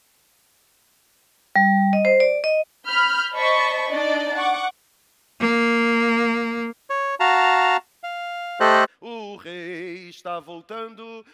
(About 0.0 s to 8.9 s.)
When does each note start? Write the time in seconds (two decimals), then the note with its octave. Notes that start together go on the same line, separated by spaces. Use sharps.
1.56 G3
1.93 D#5
2.05 C5
2.20 D5
2.44 D#5
2.87 B5 F6 G6
3.34 C5 D5 D#5 A5 B5 C#6
3.88 D4 D#4 D5 D#5
4.35 F#5 C#6 D6
5.41 A#3
6.90 C#5
7.20 F#4 F5 A5 A#5
8.03 F5
8.60 A3 G4 A4 C5 D#5 F#6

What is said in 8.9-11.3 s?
O rei está voltando,